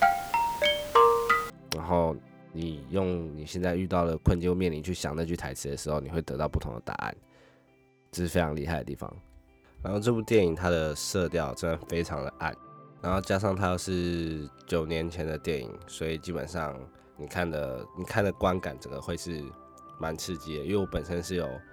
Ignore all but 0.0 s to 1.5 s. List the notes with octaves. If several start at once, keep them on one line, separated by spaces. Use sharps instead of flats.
F5 G5 F6
A#5
D5 C#7 G7
A#4 A#5 C6 D6
D#6 F6 B6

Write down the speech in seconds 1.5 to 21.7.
然后你用你现在遇到的困境面临去想那句台词的时候，你会得到不同的答案，这是非常厉害的地方。然后这部电影它的色调真的非常的暗，然后加上它又是九年前的电影，所以基本上。你看的，你看的观感整个会是蛮刺激的，因为我本身是有